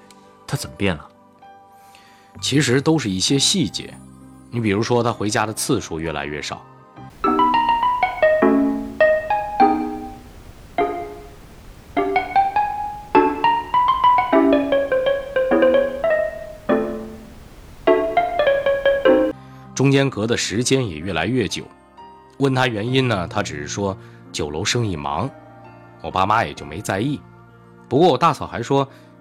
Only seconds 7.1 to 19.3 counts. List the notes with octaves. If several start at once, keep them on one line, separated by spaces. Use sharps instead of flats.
B3 D#4 G4 E6
B5
A#5
A#5
B5
F#5
D#5
A3 C#4 F#4 A4
D#5
G#5
B3 D#4 G#4 G5
D4 F4 G#4 F5
D4 G4 F5
F#5
G5
G#5
D4 F#4 A4 A5
A#5
B5
C6
B5
F#5
C#4 E4 G4 E5
D5
C#5
C5
C#5
C5
B3 E4 G#4 C#5
C5
C#5
E5
D#5
A3 C4 F4 A4 D5
D4 F#4 A4 E5
F5
D5
C#5
C#5
C#5
C4 D#4 F#4 A4 C5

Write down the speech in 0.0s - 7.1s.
他怎么变了？其实都是一些细节，你比如说他回家的次数越来越少，